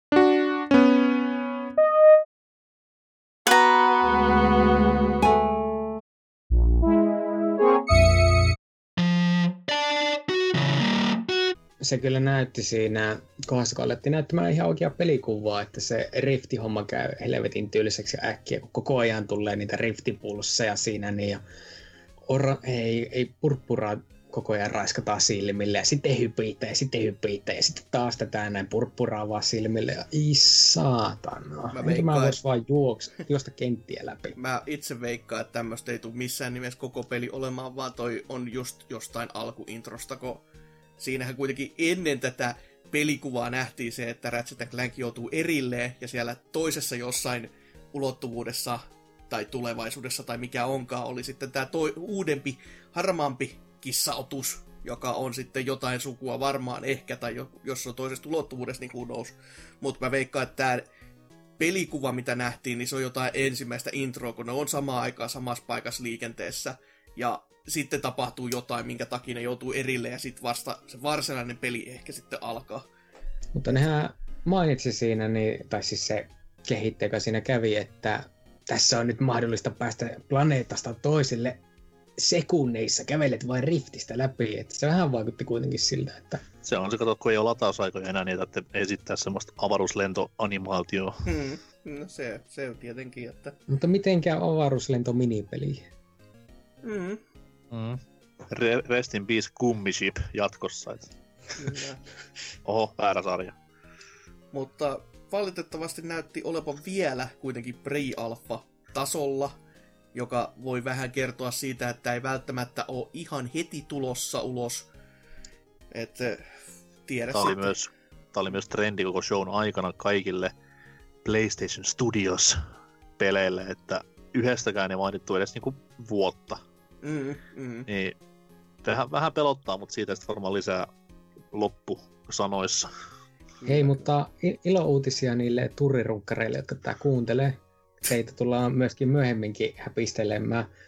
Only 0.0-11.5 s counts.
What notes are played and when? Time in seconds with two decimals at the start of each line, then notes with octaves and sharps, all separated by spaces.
0.12 D4 F#4
0.71 B3 C#4
1.77 D#5
3.47 B3 F#4 B4 A#5
4.03 D2 G#3
5.22 A3 G#5
6.50 A#1
6.82 G#3 E4
7.57 A#3 C4 G#4 C#5
7.87 A#1 F2 E5 D#6 C#7
8.98 F3
9.69 D5 A5
10.29 F#4
10.55 C#3 E3
10.80 G3 A#3
11.29 F#4